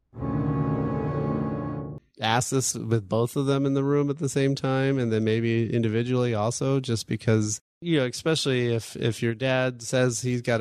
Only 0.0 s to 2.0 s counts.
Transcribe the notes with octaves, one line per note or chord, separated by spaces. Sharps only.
F1 D2 A#2 D3 D#3 C#4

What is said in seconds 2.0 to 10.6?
ask this with both of them in the room at the same time and then maybe individually also just because you know especially if if your dad says he's got